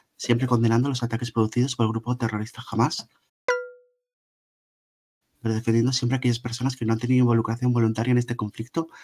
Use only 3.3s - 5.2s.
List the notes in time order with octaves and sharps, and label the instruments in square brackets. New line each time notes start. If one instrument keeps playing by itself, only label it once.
[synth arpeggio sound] B4 F6